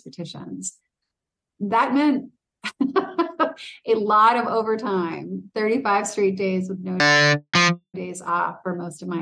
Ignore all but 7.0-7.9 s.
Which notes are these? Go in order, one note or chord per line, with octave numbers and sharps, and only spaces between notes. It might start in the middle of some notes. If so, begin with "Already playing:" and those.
Already playing: D3
F3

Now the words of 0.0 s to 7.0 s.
petitions. That meant a lot of overtime, 35 straight days with no